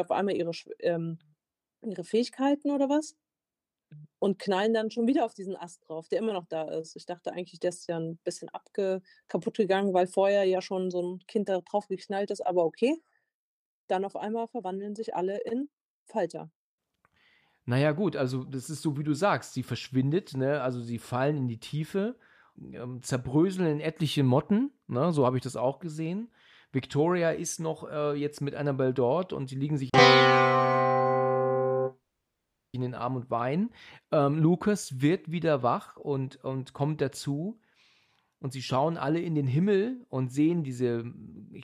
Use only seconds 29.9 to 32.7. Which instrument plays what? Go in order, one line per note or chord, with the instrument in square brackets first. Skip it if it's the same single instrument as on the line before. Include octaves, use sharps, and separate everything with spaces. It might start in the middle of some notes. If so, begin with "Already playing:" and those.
[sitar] C3 B3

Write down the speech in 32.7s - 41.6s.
in den Arm und weinen. Ähm, Lucas wird wieder wach und, und kommt dazu. Und sie schauen alle in den Himmel und sehen diese, ich